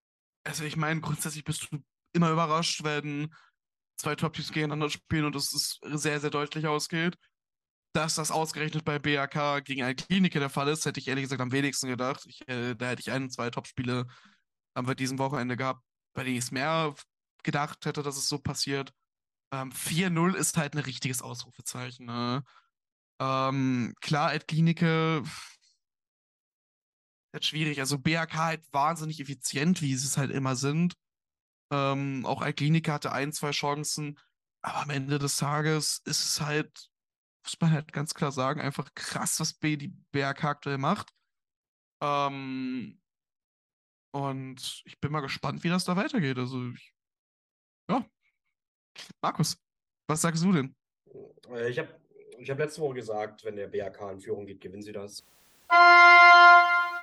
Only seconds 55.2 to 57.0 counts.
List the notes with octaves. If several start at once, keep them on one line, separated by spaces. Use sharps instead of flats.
F5 C6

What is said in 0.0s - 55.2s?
also ich meine, grundsätzlich bist du immer überrascht, wenn zwei Top-Teams gegeneinander spielen und es sehr, sehr deutlich ausgeht. Dass das ausgerechnet bei BAK gegen eine Klinik der Fall ist, hätte ich ehrlich gesagt am wenigsten gedacht. Ich, äh, da hätte ich ein, zwei Top-Spiele wir diesem Wochenende gehabt, bei denen ich es mehr gedacht hätte, dass es so passiert. Ähm, 4-0 ist halt ein richtiges Ausrufezeichen. Ne? Ähm, klar, Ed Klinike ist schwierig. Also BAK halt wahnsinnig effizient, wie sie es halt immer sind. Ähm, auch Alklinike hatte ein, zwei Chancen. Aber am Ende des Tages ist es halt, muss man halt ganz klar sagen, einfach krass, was B die BRK aktuell macht. Ähm, und ich bin mal gespannt, wie das da weitergeht. Also ich ja. Markus, was sagst du denn? Äh, ich habe ich hab letzte Woche gesagt, wenn der BAK in Führung geht, gewinnen sie das.